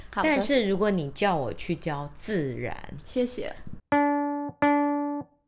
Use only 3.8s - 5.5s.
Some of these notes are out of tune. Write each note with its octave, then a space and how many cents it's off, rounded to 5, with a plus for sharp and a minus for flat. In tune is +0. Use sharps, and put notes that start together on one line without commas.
D4 -30
D4 -25